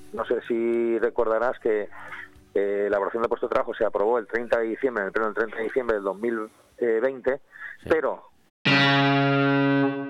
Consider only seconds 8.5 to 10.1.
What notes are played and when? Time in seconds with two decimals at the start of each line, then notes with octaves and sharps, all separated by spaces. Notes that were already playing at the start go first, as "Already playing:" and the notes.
8.67 C#3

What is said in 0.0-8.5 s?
no sé si recordarás que eh, la evaluación de puesto de trabajo se aprobó el 30 de diciembre, en el Pleno del 30 de diciembre del 2020, pero